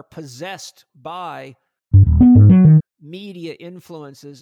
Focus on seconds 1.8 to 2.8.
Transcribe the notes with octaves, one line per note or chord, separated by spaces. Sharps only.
G2
D#1
B3
G#2
F#3
D#3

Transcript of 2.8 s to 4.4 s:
media influences